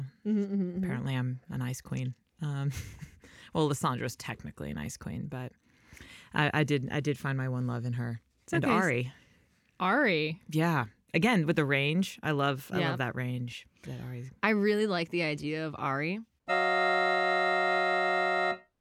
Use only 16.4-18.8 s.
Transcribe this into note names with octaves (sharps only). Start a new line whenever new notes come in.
F#3 D#5 F5 E6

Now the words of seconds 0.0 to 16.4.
apparently, I'm an ice queen. Um, well, Lissandra's technically an ice queen, but I, I did I did find my one love in her. and okay. Ahri, Ahri. yeah. Again with the range, I love I Yeah. love that range that Ahri's I really like the idea of Ahri.